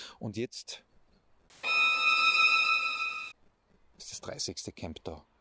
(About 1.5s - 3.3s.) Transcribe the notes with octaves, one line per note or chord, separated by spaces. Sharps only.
D#6 E6